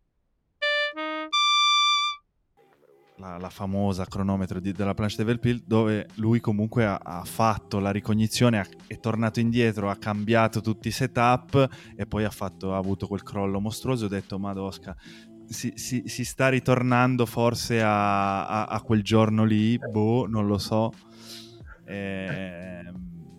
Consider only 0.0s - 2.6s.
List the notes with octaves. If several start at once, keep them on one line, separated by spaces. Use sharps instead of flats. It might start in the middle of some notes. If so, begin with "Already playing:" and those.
D5
D#4
D6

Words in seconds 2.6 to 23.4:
la, la famosa cronometro di, della planche de Velpil dove lui comunque ha, ha fatto la ricognizione, ha, è tornato indietro, ha cambiato tutti i setup e poi ha, fatto, ha avuto quel crollo mostruoso. Ho detto, Madosca, si, si, si, sta ritornando forse a, a, a, quel giorno lì, boh, non lo so. Eh,